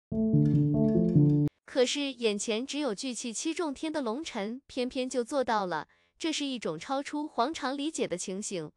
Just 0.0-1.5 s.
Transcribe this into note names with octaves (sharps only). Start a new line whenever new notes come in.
A3
D3
D3
A3
F3
D3